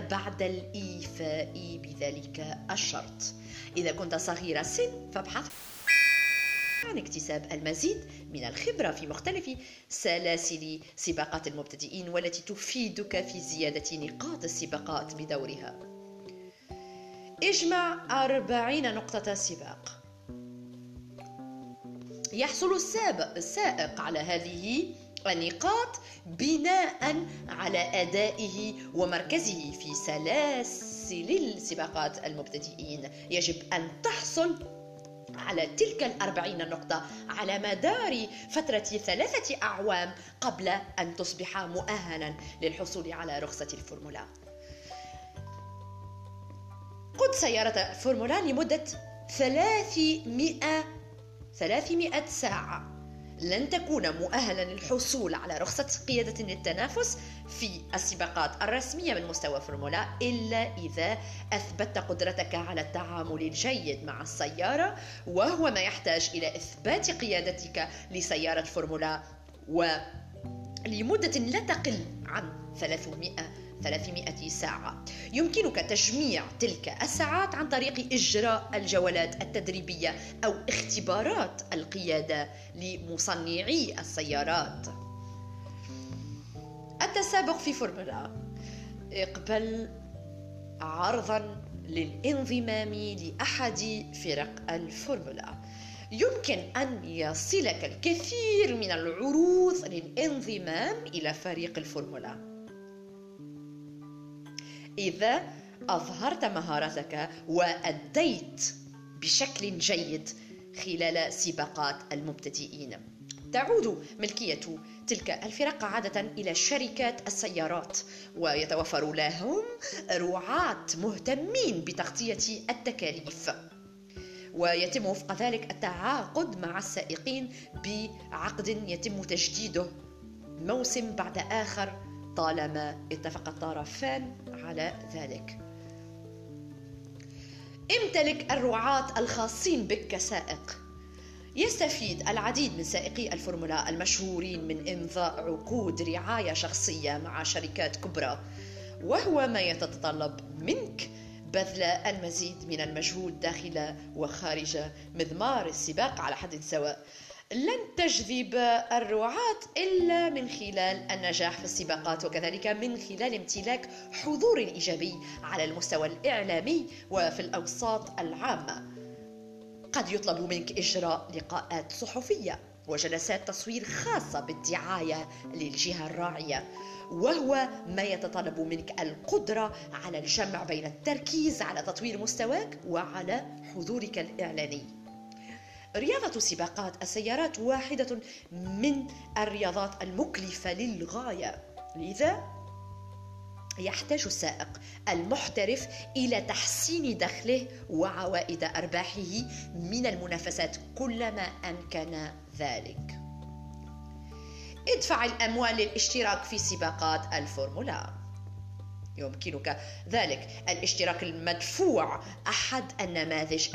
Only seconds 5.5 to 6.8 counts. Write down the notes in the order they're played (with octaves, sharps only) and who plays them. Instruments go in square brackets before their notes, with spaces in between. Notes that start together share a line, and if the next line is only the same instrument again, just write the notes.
[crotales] G#6 B6 D7 D#7